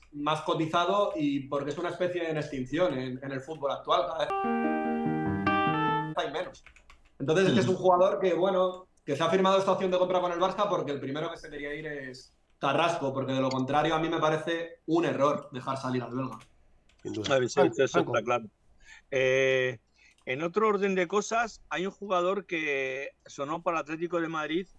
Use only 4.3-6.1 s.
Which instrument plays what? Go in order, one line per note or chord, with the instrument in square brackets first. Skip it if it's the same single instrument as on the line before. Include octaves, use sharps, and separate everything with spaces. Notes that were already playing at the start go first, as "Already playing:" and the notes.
Already playing: [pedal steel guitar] G4
[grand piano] A#3
D#4
A#3
D#3
G2
[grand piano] D#4 [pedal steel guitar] G4
[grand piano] D#3
[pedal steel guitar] A4
[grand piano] D#3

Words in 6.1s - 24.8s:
hay menos. Entonces es un jugador que, bueno, que se ha firmado esta opción de compra con el Barça porque el primero que se quería ir es Carrasco, porque de lo contrario a mí me parece un error dejar salir al belga. eso está claro. Eh, en otro orden de cosas, hay un jugador que sonó para el Atlético de Madrid,